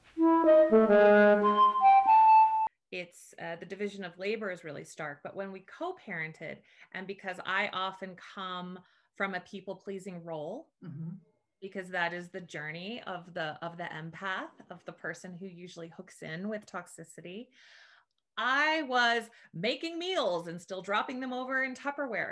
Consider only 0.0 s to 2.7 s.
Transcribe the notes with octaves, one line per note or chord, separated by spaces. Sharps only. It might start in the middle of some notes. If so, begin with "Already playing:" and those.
E4
D#5
A3
G#3
C6
G5
A5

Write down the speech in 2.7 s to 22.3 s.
it's uh, the division of labor is really stark. But when we co parented, and because I often come from a people pleasing role, mm-hmm. Because that is the journey of the of the empath of the person who usually hooks in with toxicity I was making meals and still dropping them over in Tupperware.